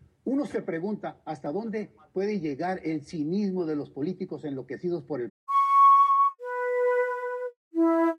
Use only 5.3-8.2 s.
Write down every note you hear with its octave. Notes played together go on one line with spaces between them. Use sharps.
C#6
B4
E4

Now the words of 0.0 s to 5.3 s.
Uno se pregunta hasta dónde puede llegar el cinismo de los políticos enloquecidos por el